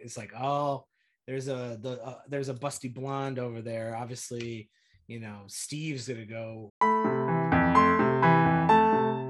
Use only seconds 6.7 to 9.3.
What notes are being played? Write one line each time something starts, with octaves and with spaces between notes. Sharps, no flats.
A3 B5
C3
E3
F2
A3 C6
C3
E3 B5
F2
A3 A5
C3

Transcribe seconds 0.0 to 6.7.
It's like, oh, there's a the uh, there's a busty blonde over there. Obviously, you know, Steve's gonna go